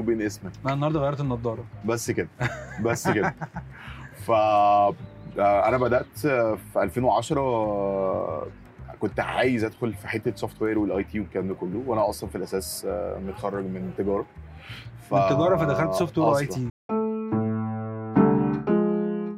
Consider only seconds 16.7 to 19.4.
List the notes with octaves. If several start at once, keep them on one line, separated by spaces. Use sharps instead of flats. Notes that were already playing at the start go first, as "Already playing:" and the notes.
A3
A2
C2 D3 G3 A3
F3 G#3